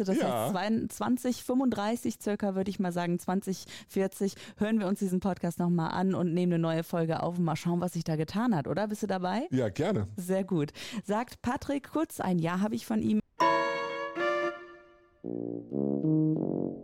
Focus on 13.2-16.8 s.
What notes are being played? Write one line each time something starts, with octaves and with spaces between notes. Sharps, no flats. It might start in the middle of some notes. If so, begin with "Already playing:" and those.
E4 A#4 C#5 E5 B5
F4 D5
A#1
C#2
D#3
F#1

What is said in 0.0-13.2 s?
Das Ja. heißt, 2035 circa, würde ich mal sagen, 2040, hören wir uns diesen Podcast nochmal an und nehmen eine neue Folge auf und mal schauen, was sich da getan hat, oder? Bist du dabei? Ja, gerne. Sehr gut. Sagt Patrick Kurz, ein Ja habe ich von ihm.